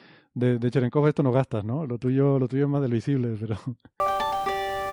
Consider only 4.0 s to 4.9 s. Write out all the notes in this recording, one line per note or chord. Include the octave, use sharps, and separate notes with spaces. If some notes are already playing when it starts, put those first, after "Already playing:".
Already playing: G4 D5
G5
A5
G5
G4 D5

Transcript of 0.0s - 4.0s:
de, de Cherenkov esto no gastas, ¿no? Lo tuyo, lo tuyo es más del visible, pero,